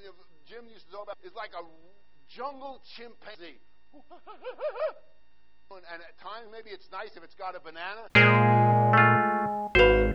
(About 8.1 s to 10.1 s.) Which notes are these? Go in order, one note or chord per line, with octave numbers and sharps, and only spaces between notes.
A#2 G#3 G#4 A#4 C5
A3 F4
G#1 F#4 B4 C5 F5